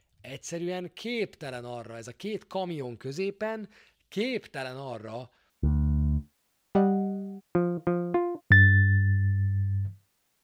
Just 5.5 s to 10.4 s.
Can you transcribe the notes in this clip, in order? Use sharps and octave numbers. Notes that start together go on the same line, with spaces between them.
D2
G3 G4 D#5 F#5
F3
F3
F4
G2 A6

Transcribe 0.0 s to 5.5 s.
egyszerűen képtelen arra, ez a két kamion középen képtelen arra,